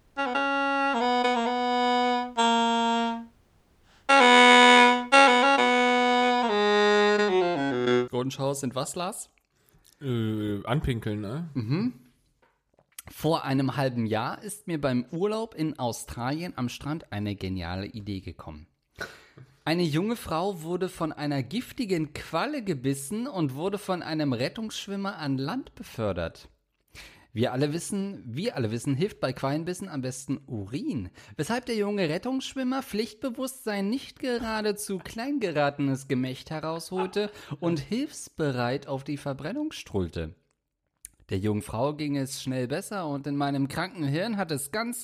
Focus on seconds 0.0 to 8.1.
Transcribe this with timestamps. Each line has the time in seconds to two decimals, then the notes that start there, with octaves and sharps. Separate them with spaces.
0.18 C#4
0.26 B3
0.34 C#4
0.94 A#3
1.00 B3
1.24 B3
1.35 A#3
1.46 B3
2.38 A#3
4.09 C#4
4.21 B3
5.12 C#4
5.28 B3
5.43 C#4
5.58 B3
6.43 A#3
6.49 G#3
7.18 G#3
7.29 F#3
7.41 F3
7.56 C#3
7.71 B2
7.86 B2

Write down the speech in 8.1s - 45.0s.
Golden Showers sind was, Lars? Äh, anpinkeln, ne? Vor einem halben Jahr ist mir beim Urlaub in Australien am Strand eine geniale Idee gekommen. Eine junge Frau wurde von einer giftigen Qualle gebissen und wurde von einem Rettungsschwimmer an Land befördert. Wir alle wissen, wir alle wissen, hilft bei Quallenbissen am besten Urin. Weshalb der junge Rettungsschwimmer pflichtbewusst sein nicht geradezu klein geratenes Gemächt herausholte und hilfsbereit auf die Verbrennung strullte. Der jungen Frau ging es schnell besser und in meinem kranken Hirn hat es ganz